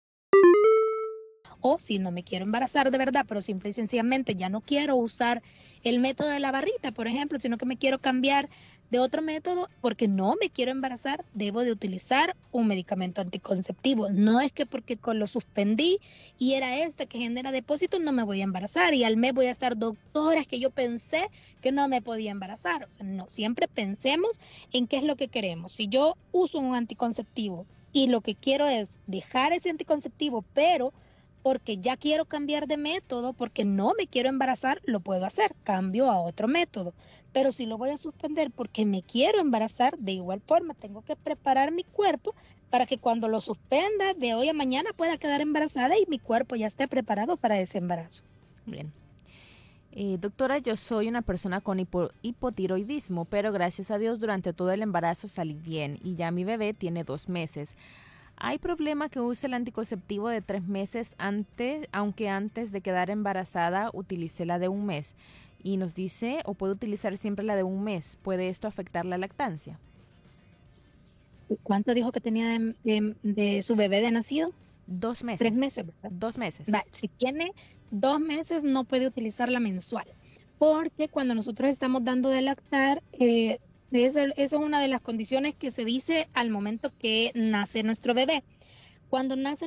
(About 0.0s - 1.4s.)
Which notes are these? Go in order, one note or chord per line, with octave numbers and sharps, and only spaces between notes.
G4
F4
G#4
A4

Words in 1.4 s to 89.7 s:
O si no me quiero embarazar de verdad, pero simple y sencillamente ya no quiero usar el método de la barrita, por ejemplo, sino que me quiero cambiar de otro método porque no me quiero embarazar, debo de utilizar un medicamento anticonceptivo. No es que porque lo suspendí y era este que genera depósito, no me voy a embarazar y al mes voy a estar doctoras que yo pensé que no me podía embarazar. O sea, no, siempre pensemos en qué es lo que queremos. Si yo uso un anticonceptivo y lo que quiero es dejar ese anticonceptivo, pero porque ya quiero cambiar de método, porque no me quiero embarazar, lo puedo hacer, cambio a otro método. Pero si lo voy a suspender porque me quiero embarazar, de igual forma tengo que preparar mi cuerpo para que cuando lo suspenda de hoy a mañana pueda quedar embarazada y mi cuerpo ya esté preparado para ese embarazo. Bien. Eh, doctora, yo soy una persona con hipotiroidismo, pero gracias a Dios durante todo el embarazo salí bien y ya mi bebé tiene dos meses. ¿Hay problema que use el anticonceptivo de tres meses antes, aunque antes de quedar embarazada utilicé la de un mes? Y nos dice, o puede utilizar siempre la de un mes. ¿Puede esto afectar la lactancia? ¿Cuánto dijo que tenía de, su bebé de nacido? Dos meses. Tres meses, ¿verdad? Dos meses. si tiene dos meses, no puede utilizar la mensual. Porque cuando nosotros estamos dando de lactar, eh, eso, es una de las condiciones que se dice al momento que nace nuestro bebé. Cuando nace